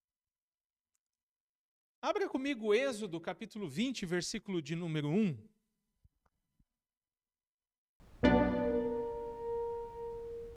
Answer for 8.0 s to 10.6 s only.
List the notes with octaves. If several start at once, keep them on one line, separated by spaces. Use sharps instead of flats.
B1 B3 D4
A#4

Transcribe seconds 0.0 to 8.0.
Abra comigo Êxodo, capítulo 20, versículo de número 1.